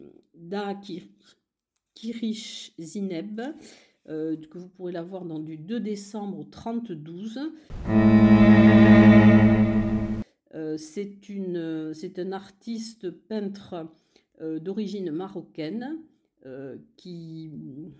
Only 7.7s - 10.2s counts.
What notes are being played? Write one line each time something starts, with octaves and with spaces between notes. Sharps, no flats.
A2 G#3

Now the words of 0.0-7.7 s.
Da Kirish Zineb euh, que vous pourrez la voir dans du 2 décembre au 30 12